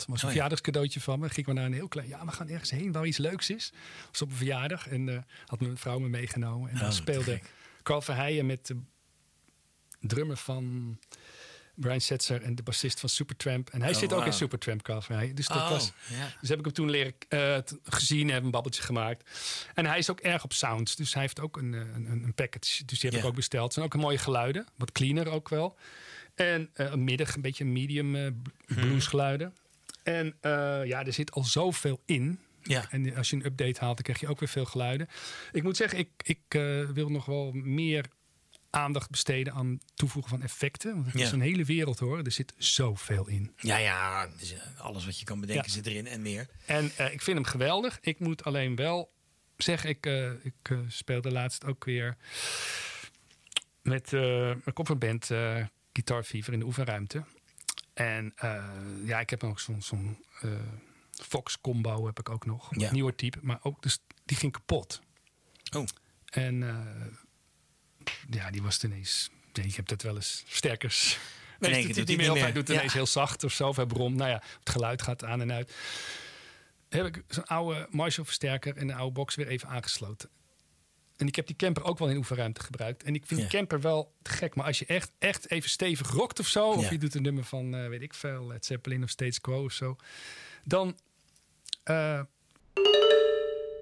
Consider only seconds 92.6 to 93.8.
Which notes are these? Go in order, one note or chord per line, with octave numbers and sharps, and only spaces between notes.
G4
G#4
D5
A4
D5